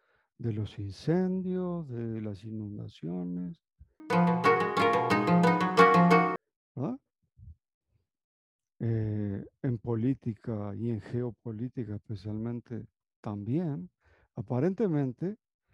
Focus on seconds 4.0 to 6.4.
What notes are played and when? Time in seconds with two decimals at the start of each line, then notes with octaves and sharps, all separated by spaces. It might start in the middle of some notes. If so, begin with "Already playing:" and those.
Already playing: D#4
4.10 F3 B3
4.27 B2
4.44 G#3 C#4 F#4 A#4
4.60 G#3
4.77 C#4 F4 A#4
4.93 B2
5.10 G#3 D#4
5.27 F3
5.43 B3 D#4
5.60 F#3
5.77 A#3 C#4 F#4 A#4
5.94 F3
6.10 A#3 D#4 F#4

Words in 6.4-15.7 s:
¿verdad? Eh, en política y en geopolítica especialmente también, aparentemente